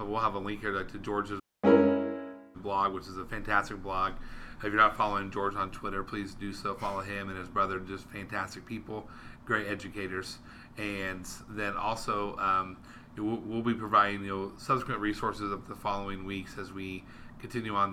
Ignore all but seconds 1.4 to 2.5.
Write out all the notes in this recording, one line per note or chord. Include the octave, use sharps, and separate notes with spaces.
G#3 C#4 E4 A#4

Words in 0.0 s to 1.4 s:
and we'll have a link here to, to George's